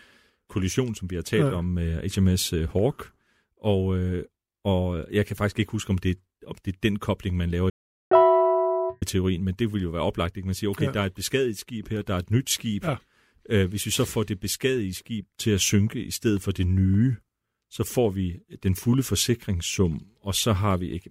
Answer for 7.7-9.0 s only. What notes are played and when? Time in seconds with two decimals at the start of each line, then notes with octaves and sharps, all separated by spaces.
8.11 F#4 E5 B5